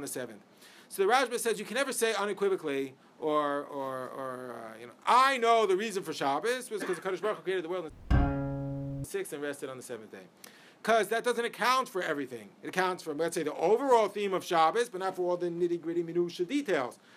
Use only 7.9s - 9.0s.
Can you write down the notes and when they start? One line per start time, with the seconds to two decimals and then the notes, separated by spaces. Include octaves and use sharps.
8.10 C#3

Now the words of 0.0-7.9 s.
the seventh. So the Rashba says you can never say unequivocally, or or or uh, you know, I know the reason for Shabbos was because Kadosh Baruch Hu created the world in